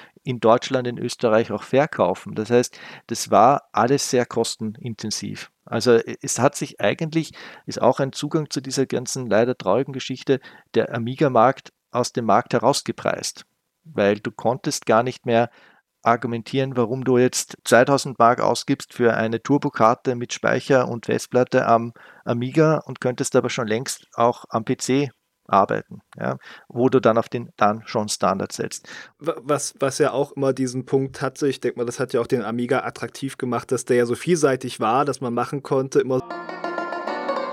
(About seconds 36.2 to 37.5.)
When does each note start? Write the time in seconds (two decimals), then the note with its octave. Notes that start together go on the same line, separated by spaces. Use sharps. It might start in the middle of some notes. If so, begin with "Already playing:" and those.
Already playing: F3 A#3
36.30 F4
36.49 F#4
36.64 F4
36.78 F4
36.92 F4
37.07 F#3 B3 D4 F#4
37.28 C#5
37.36 C5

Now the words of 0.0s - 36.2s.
in Deutschland, in Österreich auch verkaufen. Das heißt, das war alles sehr kostenintensiv. Also es hat sich eigentlich, ist auch ein Zugang zu dieser ganzen leider traurigen Geschichte, der Amiga-Markt aus dem Markt herausgepreist, weil du konntest gar nicht mehr argumentieren, warum du jetzt 2000 Mark ausgibst für eine Turbokarte mit Speicher und Festplatte am Amiga und könntest aber schon längst auch am PC arbeiten, ja, wo du dann auf den dann schon Standard setzt. Was, was ja auch immer diesen Punkt hatte, ich denke mal, das hat ja auch den Amiga attraktiv gemacht, dass der ja so vielseitig war, dass man machen konnte, immer